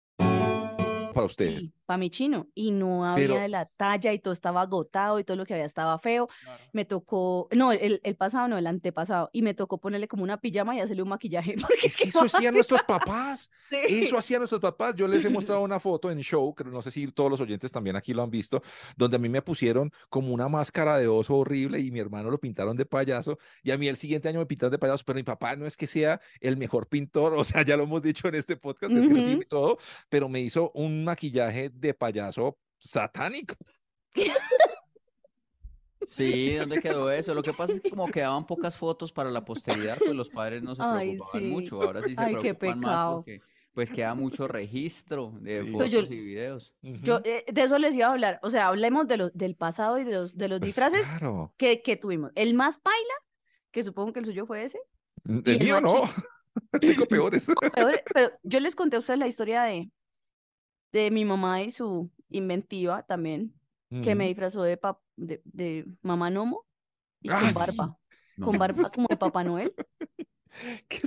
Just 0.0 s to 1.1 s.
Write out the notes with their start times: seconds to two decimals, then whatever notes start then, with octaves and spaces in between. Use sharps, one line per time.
0.19 A2 F#3 A3 C#4
0.40 A3
0.79 A3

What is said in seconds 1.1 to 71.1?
para usted? Para mi chino. Y no había Pero- de la talla y todo estaba agotado y todo lo que había estaba feo. Claro. Me tocó, no, el, el pasado no, el antepasado. Y me tocó ponerle como una pijama y hacerle un maquillaje. Porque Es que eso hacían nuestros papás. Sí. Eso hacían nuestros papás. Yo les he mostrado una foto en show, que no sé si todos los oyentes también aquí lo han visto, donde a mí me pusieron como una máscara de oso horrible y mi hermano lo pintaron de payaso y a mí el siguiente año me pintaron de payaso, pero mi papá no es que sea el mejor pintor, o sea, ya lo hemos dicho en este podcast, que es creativo y todo, pero me hizo un maquillaje de payaso satánico. Sí, ¿dónde quedó eso? Lo que pasa es que como quedaban pocas fotos para la posteridad, pues los padres no se Ay, preocupaban sí. mucho. Ahora sí se Ay, preocupan más porque pues queda mucho registro de Sí. fotos Pues yo- y videos. Yo eh, de eso les iba a hablar. O sea, hablemos de los, del pasado y de los, de los Pues disfraces claro. que, que tuvimos. El más paila, que supongo que el suyo fue ese. El el mío no. Tengo peores. Peor- pero yo les conté a ustedes la historia de de mi mamá y su inventiva también, que me disfrazó de, pap- de, de mamá Nomo y Ah, con barba, con barba como de Papá Noel. ¿Qué